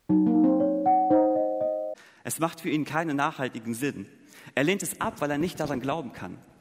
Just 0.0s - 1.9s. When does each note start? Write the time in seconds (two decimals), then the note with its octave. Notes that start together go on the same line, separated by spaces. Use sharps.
0.09 F#3 D#4
0.27 A#3
0.34 D#4
0.44 C4
0.60 C#5
0.86 F#5
1.10 D#4 C5
1.36 D#5
1.61 D#5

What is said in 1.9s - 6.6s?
Es macht für ihn keinen nachhaltigen Sinn. Er lehnt es ab, weil er nicht daran glauben kann,